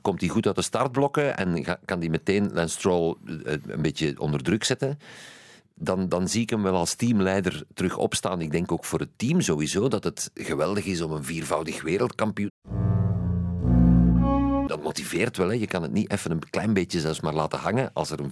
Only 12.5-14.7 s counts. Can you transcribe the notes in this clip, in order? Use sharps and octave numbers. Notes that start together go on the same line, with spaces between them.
A#1 G2
F2
B1 F3
C#4